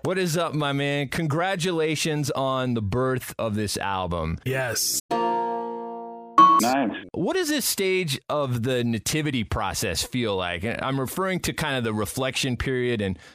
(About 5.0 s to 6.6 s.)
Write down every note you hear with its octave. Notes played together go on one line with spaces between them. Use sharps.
F3 A#3
E4 C#6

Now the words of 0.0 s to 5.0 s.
What is up, my man? Congratulations on the birth of this album. Yes.